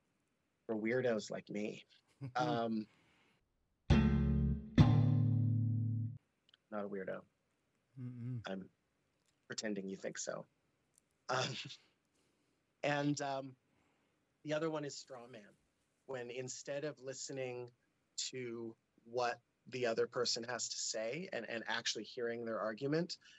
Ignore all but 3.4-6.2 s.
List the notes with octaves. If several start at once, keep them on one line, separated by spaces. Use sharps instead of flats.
C#2 F3 G#3 A3
A2 D3 B3